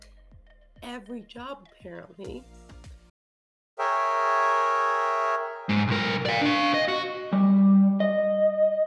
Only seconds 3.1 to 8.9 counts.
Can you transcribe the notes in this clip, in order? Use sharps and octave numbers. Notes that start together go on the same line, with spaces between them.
G#4 A#4 C#5 E5 G5
G#2 G#3
B1 A#4
D5 F5
D4 F5
D#5
F#4
G3
D#5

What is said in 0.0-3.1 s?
Every job, apparently.